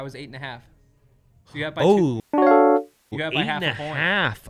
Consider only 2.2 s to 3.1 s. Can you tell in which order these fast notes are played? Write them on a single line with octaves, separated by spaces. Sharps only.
D4 F#4 C#5 F5 A4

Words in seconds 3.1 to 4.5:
You got by eight half and a a point. half.